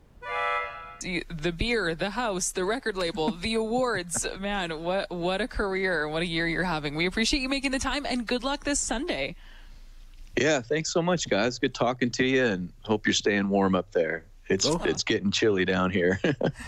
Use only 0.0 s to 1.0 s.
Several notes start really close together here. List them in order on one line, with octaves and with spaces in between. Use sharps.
B4 D5 F5 G#5 E5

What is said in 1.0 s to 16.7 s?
The beer, the house, the record label, the awards. Man, what what a career! What a year you're having. We appreciate you making the time, and good luck this Sunday. Yeah, thanks so much, guys. Good talking to you, and hope you're staying warm up there. It's Oh. it's getting chilly down here.